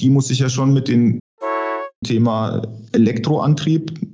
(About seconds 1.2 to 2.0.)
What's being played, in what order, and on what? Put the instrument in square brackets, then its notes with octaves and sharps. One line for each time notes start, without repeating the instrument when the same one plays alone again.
[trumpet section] E4 F#4 A4 [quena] C#5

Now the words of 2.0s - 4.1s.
Thema Elektroantrieb